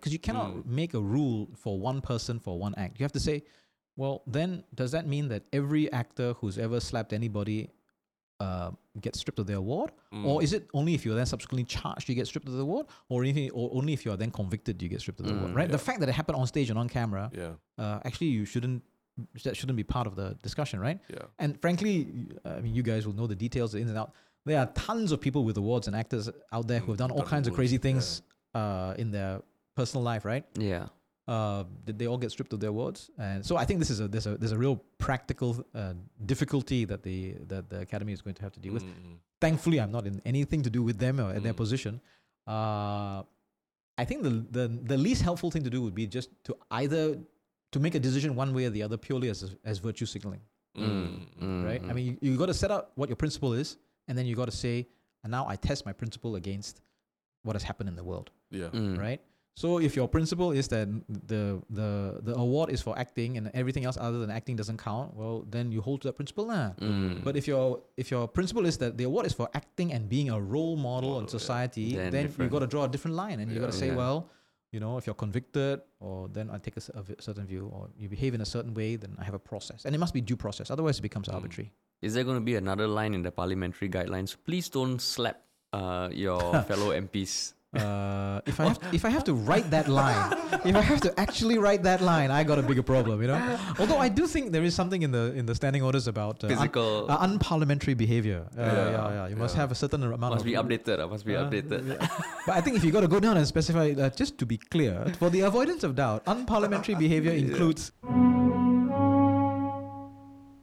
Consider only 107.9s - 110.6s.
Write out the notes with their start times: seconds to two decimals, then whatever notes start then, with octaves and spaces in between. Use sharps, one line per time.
108.08 F#2 C#3 B3
108.50 B3
108.91 G#2 C#4